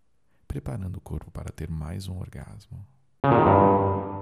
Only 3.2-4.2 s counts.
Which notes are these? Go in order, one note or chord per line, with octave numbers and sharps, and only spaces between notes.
C#3
A#2
D#3
G2